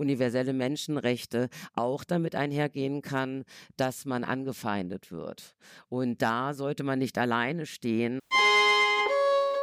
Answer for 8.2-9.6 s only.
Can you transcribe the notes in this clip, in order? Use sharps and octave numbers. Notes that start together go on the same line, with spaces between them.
G#4 C6
C#5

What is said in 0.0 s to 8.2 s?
universelle Menschenrechte auch damit einhergehen kann, dass man angefeindet wird. Und da sollte man nicht alleine stehen.